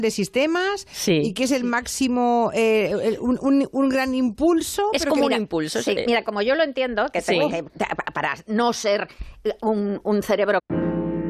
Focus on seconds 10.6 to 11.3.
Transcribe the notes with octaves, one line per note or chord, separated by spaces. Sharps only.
A#1 A#2 E3 F3 G#3 C4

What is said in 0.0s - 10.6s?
de sistemas y que es el máximo, eh, un, gran impulso. Es como un impulso. Sí, mira, como yo lo entiendo, que para no ser un, un, cerebro